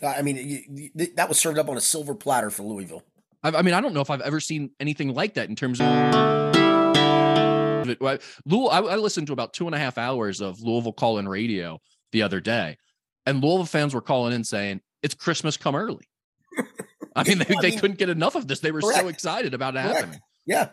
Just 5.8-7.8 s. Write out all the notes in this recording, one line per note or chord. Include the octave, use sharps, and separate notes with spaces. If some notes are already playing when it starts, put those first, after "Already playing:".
Already playing: B2 D3
A3
G3 E4 E5
D3 E4 E5
A3